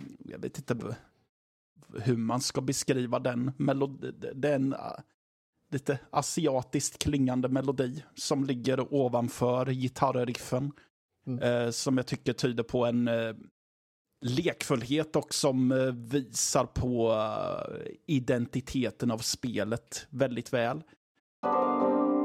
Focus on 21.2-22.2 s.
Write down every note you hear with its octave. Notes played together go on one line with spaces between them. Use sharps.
D3 G3 B3 D4 B4 C#5
A#4 C5
D#5 F5
D3 G3 C4